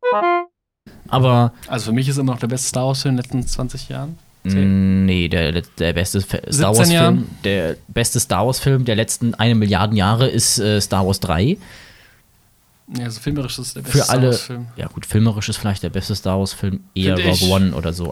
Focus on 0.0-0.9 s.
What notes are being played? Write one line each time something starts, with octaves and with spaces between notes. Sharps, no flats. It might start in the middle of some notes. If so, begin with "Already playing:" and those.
B4
G#3
F4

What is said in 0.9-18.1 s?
Aber Also für mich ist immer noch der beste Star Wars-Film in den letzten 20 Jahren. Mm, Nee, der, der beste Star 17 Wars-Film, der beste Star Wars-Film der letzten eine Milliarden Jahre ist äh, Star Wars 3. Ja, also filmerisch ist der beste Für Star alle, Wars-Film. ja gut, filmerisch ist vielleicht der beste Star Wars-Film, eher Find Rogue. One oder so.